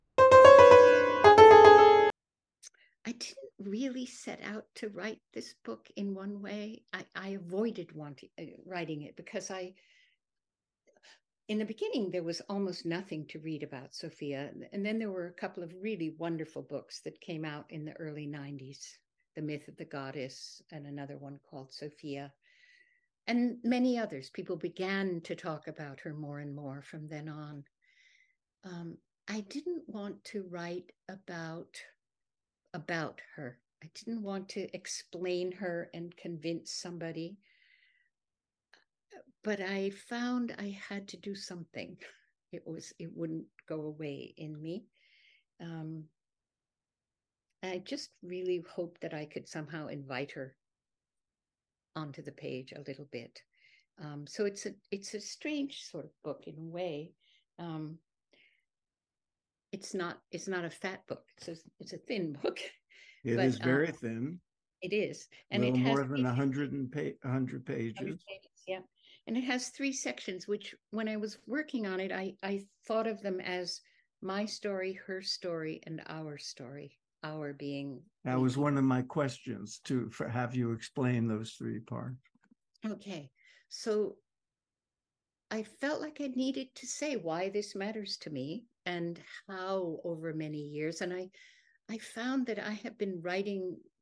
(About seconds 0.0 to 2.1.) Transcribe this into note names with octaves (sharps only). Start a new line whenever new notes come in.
C5
C5
C#5
B4
B4
G#4
A4
G#4
G#4
A4